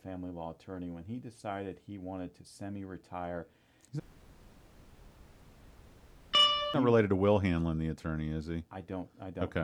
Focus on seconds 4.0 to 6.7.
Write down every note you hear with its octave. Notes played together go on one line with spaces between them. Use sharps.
D5